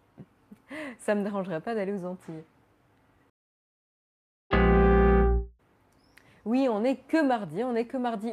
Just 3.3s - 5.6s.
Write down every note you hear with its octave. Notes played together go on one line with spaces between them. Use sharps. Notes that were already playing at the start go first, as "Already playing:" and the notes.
A#1 F3 G#3 B3 G4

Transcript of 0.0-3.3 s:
Ça ne me dérangerait pas d'aller aux Antilles.